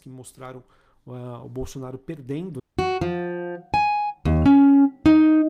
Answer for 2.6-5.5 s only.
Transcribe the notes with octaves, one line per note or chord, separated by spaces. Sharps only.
F#4
F3
G#5
D#2
C#4
D#4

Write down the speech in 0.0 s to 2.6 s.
que mostraram o Bolsonaro perdendo